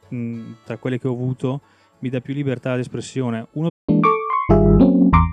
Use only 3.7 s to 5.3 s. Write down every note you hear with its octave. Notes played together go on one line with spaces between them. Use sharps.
E3 G#3 A#3 D4
A4 C#6 D6
C6 C#6
G#1 D#3 G3 F4 G#4 E5
F#3 A#3 C4 C#4
G#1 E2 A#5 C6 D6